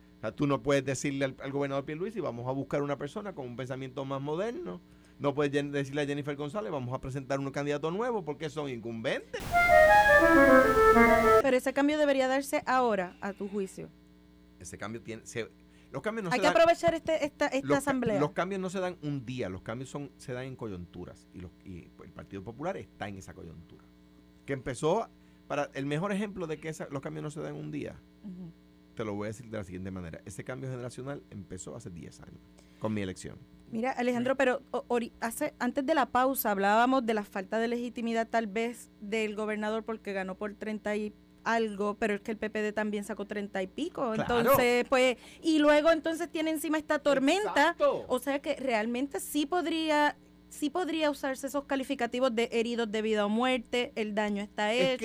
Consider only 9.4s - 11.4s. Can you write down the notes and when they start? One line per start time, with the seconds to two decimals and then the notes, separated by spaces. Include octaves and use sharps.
9.53 F5
9.70 D#5
9.88 G#5
10.08 D5
10.21 E4
10.35 C#4
10.47 C4
10.63 A4
10.75 A4
10.94 A#3
11.08 E5
11.23 A4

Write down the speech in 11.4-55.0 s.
Pero ese cambio debería darse ahora, a tu juicio. Ese cambio tiene... los cambios no Hay que aprovechar este, esta, esta asamblea. Los cambios no se dan un día, los cambios son se dan en coyunturas. Y, los, y el Partido Popular está en esa coyuntura. Que empezó... Para el mejor ejemplo de que los cambios no se dan un día te lo voy a decir de la siguiente manera. Ese cambio generacional empezó hace 10 años, con mi elección. Mira, Alejandro, pero hace, antes de la pausa hablábamos de la falta de legitimidad tal vez del gobernador porque ganó por 30 y algo, pero es que el PPD también sacó 30 y pico. Entonces, pues, y luego entonces tiene encima esta tormenta. O sea que realmente sí podría sí podría usarse esos calificativos de heridos debido a muerte, el daño está hecho.